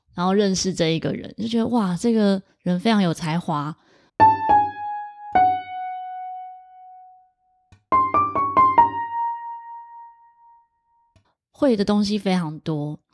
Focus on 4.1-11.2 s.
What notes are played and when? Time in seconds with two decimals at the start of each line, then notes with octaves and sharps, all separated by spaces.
4.20 A5
4.49 G#5
5.35 F#5
7.92 C6
8.14 D6
8.35 C#6
8.57 C6
8.78 A#5